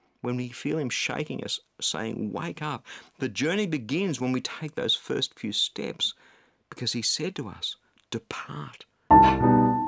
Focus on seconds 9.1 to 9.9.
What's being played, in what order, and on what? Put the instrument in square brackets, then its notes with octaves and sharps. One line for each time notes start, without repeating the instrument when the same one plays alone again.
[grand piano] C2 [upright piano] A5
[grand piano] B2 G3 B3 D#4